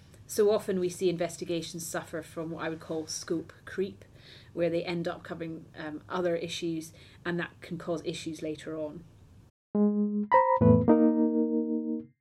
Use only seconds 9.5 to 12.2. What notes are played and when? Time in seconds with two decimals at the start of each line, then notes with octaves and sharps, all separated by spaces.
9.75 G#3
10.32 C5 A#5 B5
10.61 F2 A2 E3 A3 B3 B4
10.88 A#3 D#4 A#4